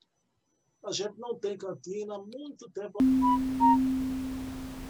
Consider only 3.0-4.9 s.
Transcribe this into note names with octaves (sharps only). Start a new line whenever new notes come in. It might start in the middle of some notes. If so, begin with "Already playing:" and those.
Already playing: C4
B5
C4 A#5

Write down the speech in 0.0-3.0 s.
A gente não tem cantina muito tempo